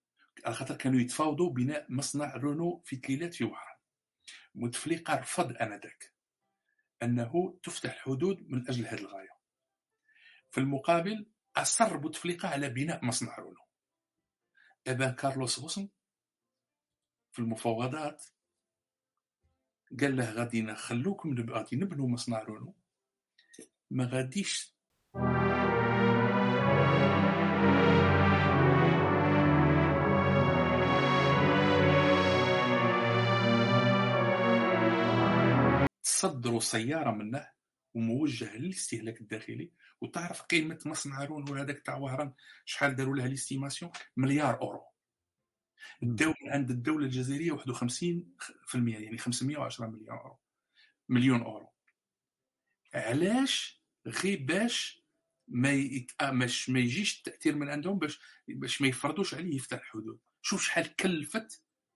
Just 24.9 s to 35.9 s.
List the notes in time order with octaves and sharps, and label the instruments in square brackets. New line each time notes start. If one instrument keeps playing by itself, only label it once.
[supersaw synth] E2 B2 G3 G4
A#2 G3 A#4
B2 G3 B4
F#2 C#3 E3 G3 C#5
G2 E3 G3
F#2 C#3 E3 G3 A#4
F#2 D3 G3 G4
E2 C#3 E3 F#4
G2 D3 F#3 D4
E2 D3 F#3 E4
F#2 C#3 G3 C#5
E2 B2 F#3
E2 C#3 F#3 C#5
G2 D3 F#3 B4
F#2 D3 F#3 C#5
B2 F#3
A#2 F#3 D5
A#2 G3 D5
B2 G3
A#2 F#3 C#5
A#2 F#3 E4
E2 B2 G3
E2 C#3 F#3 C#4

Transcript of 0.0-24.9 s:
على خاطر كانوا يتفاوضوا بناء مصنع رونو في كيلات في وهران بوتفليقة رفض آنذاك أنه تفتح الحدود من أجل هذه الغاية. في المقابل اصر بوتفليقه على بناء مصنع رونو. ابان كارلوس غوسن في المفاوضات قال له غادي نخلوكم غادي نبنوا مصنع رونو. ما غاديش